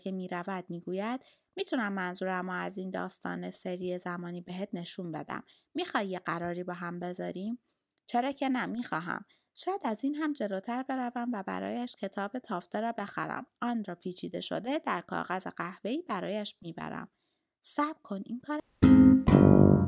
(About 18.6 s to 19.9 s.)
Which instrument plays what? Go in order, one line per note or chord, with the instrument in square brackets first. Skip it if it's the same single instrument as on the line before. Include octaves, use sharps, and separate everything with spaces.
[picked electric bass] E2 G#2 [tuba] C4
[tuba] G1 [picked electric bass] C#2 F#2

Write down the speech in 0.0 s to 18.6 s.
که می‌رود می‌گوید می‌تونم منظورم از این داستان سری زمانی بهت نشون بدم. می‌خوای یه قراری با هم بذاریم؟ چرا که نه می‌خواهم. شاید از این هم جلوتر بروم و برایش کتاب تافته را بخرم. آن را پیچیده شده در کاغذ قهوه‌ای برایش می‌برم. صبر کن این کار